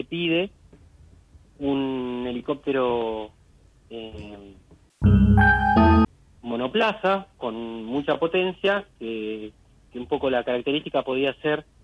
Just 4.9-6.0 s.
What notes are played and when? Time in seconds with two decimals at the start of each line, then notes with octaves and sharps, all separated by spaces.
5.02 C2 G2 G#3
5.37 G5 G#5 G6
5.76 E2 A3 E4 A5 D#6